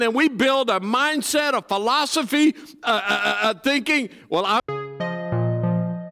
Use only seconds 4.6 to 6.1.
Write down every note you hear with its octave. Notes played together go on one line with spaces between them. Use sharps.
C#3 G#4
F3 D#5
A#2
F3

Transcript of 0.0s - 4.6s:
then we build a mindset, a philosophy, a, a, a thinking, well,